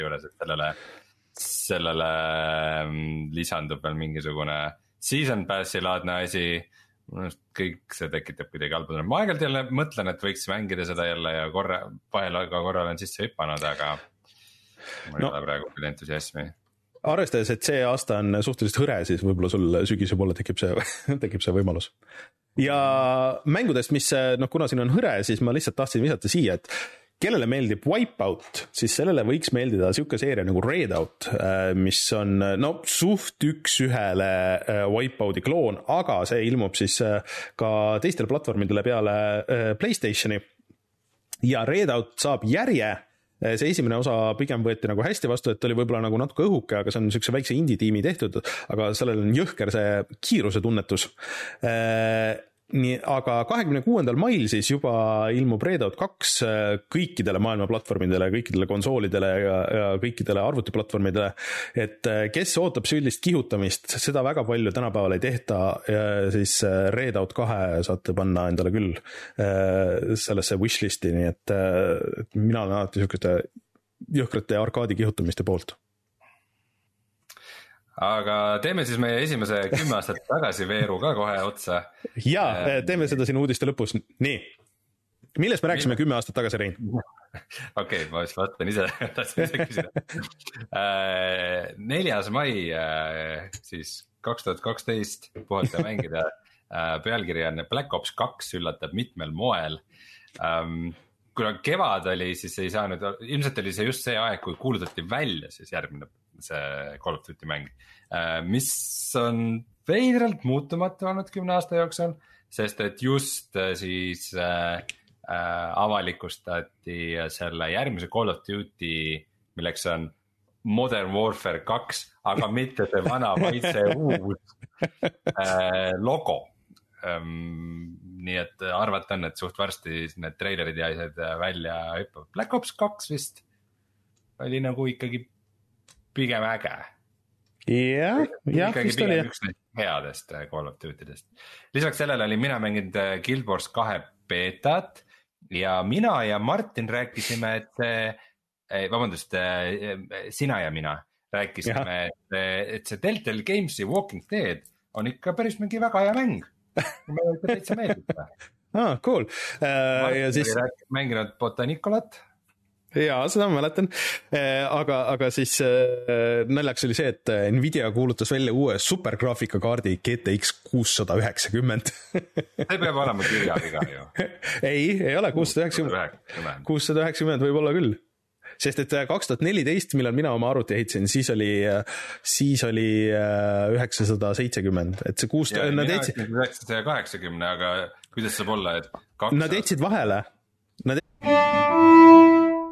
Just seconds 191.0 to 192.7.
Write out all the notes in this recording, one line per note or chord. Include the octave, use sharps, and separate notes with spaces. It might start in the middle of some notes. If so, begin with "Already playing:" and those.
D4
E4